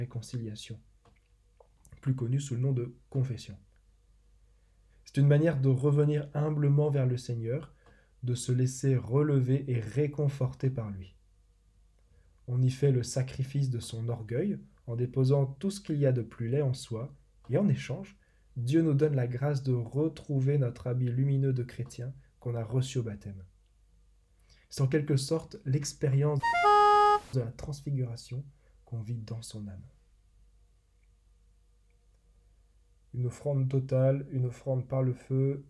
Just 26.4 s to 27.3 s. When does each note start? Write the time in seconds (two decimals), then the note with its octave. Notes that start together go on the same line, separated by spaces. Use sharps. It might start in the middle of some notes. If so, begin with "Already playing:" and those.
26.43 A#5
26.54 F5
26.64 G#4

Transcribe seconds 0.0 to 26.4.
réconciliation, plus connu sous le nom de confession. C'est une manière de revenir humblement vers le Seigneur, de se laisser relever et réconforter par lui. On y fait le sacrifice de son orgueil en déposant tout ce qu'il y a de plus laid en soi, et en échange, Dieu nous donne la grâce de retrouver notre habit lumineux de chrétien qu'on a reçu au baptême. C'est en quelque sorte l'expérience